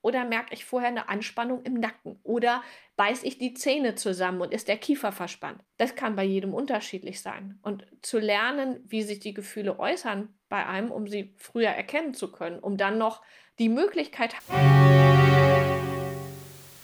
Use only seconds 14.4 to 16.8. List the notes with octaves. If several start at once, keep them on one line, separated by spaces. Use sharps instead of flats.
F#2 C#3 C#4 F#4 G4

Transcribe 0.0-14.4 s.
oder merke ich vorher eine Anspannung im Nacken oder beiß ich die Zähne zusammen und ist der Kiefer verspannt. Das kann bei jedem unterschiedlich sein. Und zu lernen, wie sich die Gefühle äußern bei einem, um sie früher erkennen zu können, um dann noch die Möglichkeit